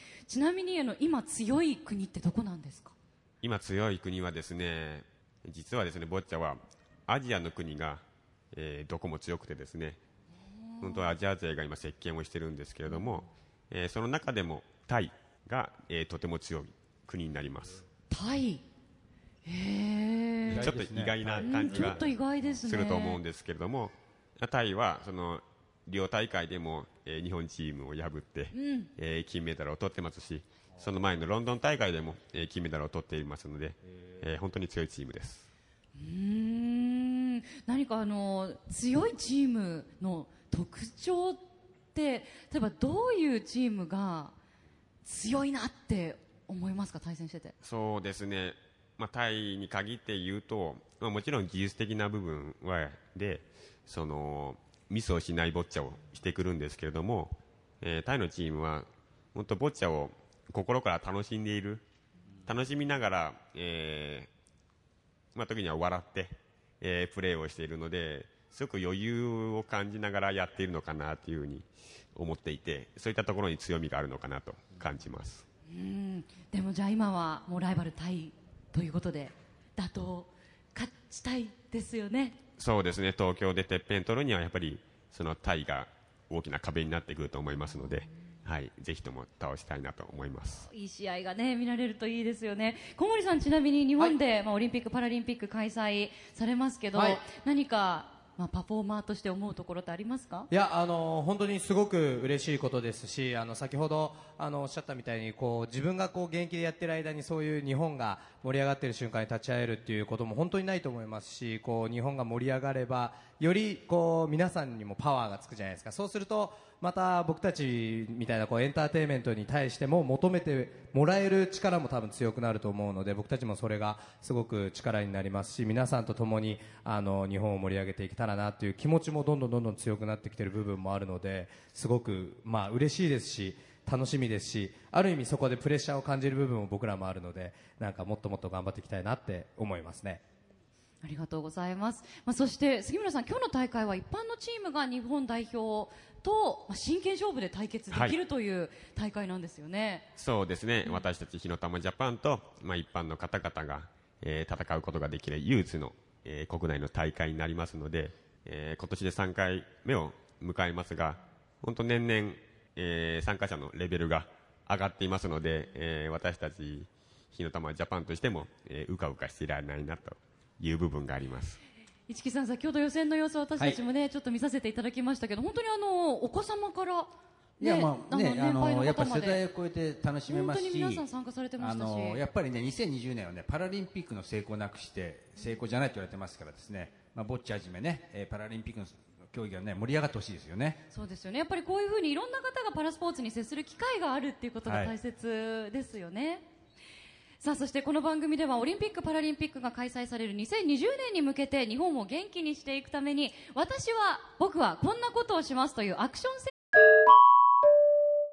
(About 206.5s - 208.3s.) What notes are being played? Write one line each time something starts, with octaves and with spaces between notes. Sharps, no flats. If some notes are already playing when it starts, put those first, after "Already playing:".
A4 D#5 F5 G#6
B5 C#6
D5